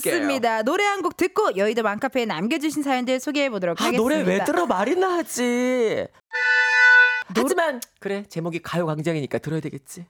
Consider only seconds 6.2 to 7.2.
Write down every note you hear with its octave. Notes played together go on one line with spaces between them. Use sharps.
B4 A5